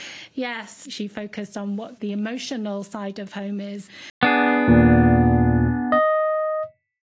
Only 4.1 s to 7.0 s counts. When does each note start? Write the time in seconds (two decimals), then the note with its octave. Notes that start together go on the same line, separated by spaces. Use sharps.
4.23 B3 D4 G#4
4.68 D#2 A#2
5.92 D#5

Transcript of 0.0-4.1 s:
Yes, she focused on what the emotional side of home is